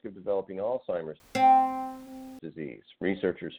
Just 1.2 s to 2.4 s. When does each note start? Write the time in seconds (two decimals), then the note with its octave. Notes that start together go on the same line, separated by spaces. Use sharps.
1.35 C4